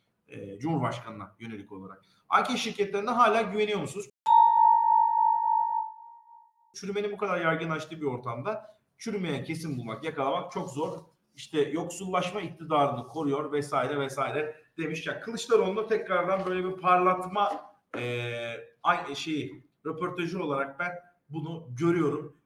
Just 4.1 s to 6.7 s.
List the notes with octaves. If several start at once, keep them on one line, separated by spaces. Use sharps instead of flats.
A5 A#5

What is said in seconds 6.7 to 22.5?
Çürümenin bu kadar yaygınlaştığı bir ortamda çürümeyen kesim bulmak, yakalamak çok zor. İşte yoksullaşma iktidarını koruyor vesaire vesaire demiş. Ya Kılıçdaroğlu'nda tekrardan böyle bir parlatma e, şeyi röportajı olarak ben bunu görüyorum.